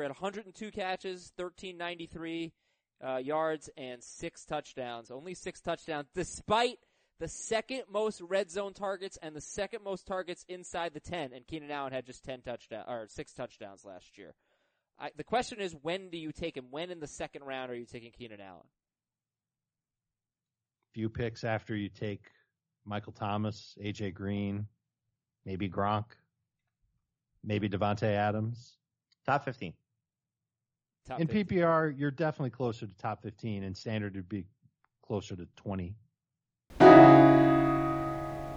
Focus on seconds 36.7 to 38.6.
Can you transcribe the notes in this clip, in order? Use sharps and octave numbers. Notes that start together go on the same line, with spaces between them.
C#3 D#4 E4 F#4